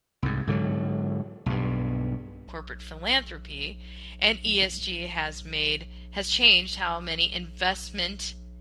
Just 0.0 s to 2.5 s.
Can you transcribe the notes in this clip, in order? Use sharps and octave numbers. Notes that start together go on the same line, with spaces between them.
C2 G#2
G#2 D3 D#3 F#3
B1 G2